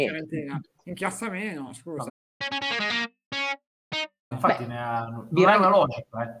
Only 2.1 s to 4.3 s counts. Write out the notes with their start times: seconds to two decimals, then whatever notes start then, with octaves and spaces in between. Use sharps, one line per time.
2.41 C#4
2.52 C#4
2.62 C#4
2.71 A#3
2.80 G#3
2.90 A#3
3.32 C#4
3.93 D#4